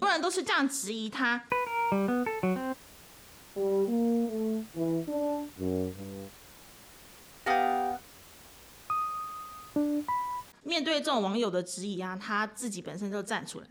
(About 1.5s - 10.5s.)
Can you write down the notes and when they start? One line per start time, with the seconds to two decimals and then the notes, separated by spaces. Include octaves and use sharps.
1.52 B4
1.67 A#4
1.92 G3
2.08 B3
2.26 A4
2.43 F#3
2.56 C4
3.57 G3
3.88 A#3
4.28 A3
4.76 E3
5.08 D4
5.59 F#2
5.95 G2
7.46 B3 G4 F5 G5 A#5
8.90 D#6
9.76 D4
10.08 B5